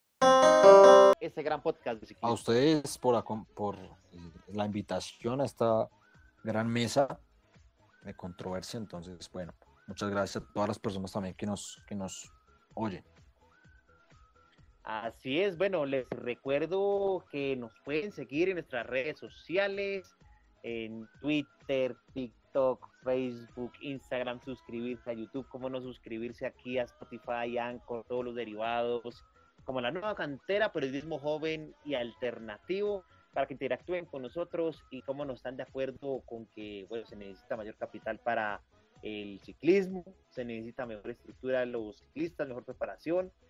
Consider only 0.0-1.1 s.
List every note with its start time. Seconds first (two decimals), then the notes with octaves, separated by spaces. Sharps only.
0.22 C4
0.42 D#4
0.63 G3
0.84 C4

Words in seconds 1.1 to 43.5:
este gran podcast. A ustedes por, por la invitación a esta gran mesa de controversia. Entonces, bueno, muchas gracias a todas las personas también que nos, que nos oyen. Así es, bueno, les recuerdo que nos pueden seguir en nuestras redes sociales, en Twitter, TikTok, Facebook, Instagram, suscribirse a YouTube, cómo no suscribirse aquí a Spotify, Anchor, todos los derivados, como la nueva cantera, periodismo joven y alternativo para que interactúen con nosotros y cómo nos están de acuerdo con que bueno, se necesita mayor capital para el ciclismo, se necesita mejor estructura de los ciclistas, mejor preparación,